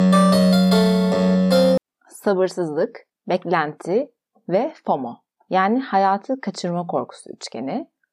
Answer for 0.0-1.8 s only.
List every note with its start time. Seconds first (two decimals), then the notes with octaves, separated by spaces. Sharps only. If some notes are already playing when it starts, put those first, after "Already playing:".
Already playing: F#2
0.13 D5
0.32 F#2 D#5
0.53 F5
0.71 A3 F5
1.12 F#2
1.51 C4 F5